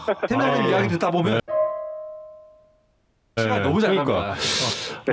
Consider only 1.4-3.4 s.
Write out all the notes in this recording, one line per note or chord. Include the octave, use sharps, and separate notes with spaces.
C#5 D#5 E5 C6